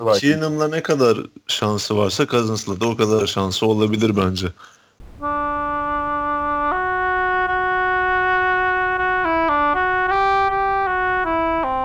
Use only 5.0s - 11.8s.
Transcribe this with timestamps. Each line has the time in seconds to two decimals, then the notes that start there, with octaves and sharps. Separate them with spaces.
5.22 D4
6.72 F#4
7.48 F#4
8.98 F#4
9.25 E4
9.49 D4
9.74 F#4
10.08 F#4
10.12 G4
10.49 G4
10.87 F#4
11.25 E4
11.64 C4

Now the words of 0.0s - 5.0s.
Vikings. Keenum'la ne kadar şansı varsa Cousins'la da o kadar şansı olabilir bence.